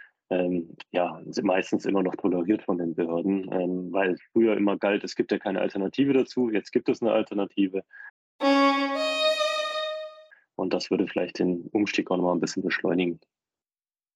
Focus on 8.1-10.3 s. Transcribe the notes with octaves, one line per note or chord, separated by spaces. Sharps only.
C#4
D#5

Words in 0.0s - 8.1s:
ähm, ja, meistens immer noch toleriert von den Behörden, ähm, weil früher immer galt, es gibt ja keine Alternative dazu, jetzt gibt es eine Alternative